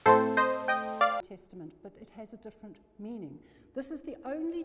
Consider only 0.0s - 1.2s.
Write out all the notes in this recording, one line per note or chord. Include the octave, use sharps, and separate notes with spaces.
A2 A3 C4 A4 C5
C5 D#5
D#5 G5
D5 F5